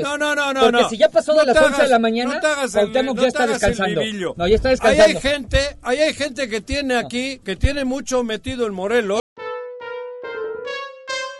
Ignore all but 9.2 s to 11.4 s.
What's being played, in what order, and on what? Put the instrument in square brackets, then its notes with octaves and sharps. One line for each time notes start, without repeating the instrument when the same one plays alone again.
[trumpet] A4 [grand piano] B4
[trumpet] A#4 [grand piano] B4
[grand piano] A#4 [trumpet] C5
[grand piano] A4
A#4
B4
[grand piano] C5 [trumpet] C#5
[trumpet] C5 [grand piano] C#5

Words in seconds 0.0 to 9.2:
No, no, no, no. Porque si ya pasó de las 11 de la mañana, Cuauhtémoc ya está descansando. No, ya está descansando. Ahí hay gente, ahí hay gente que tiene aquí, que tiene mucho metido en Morelos.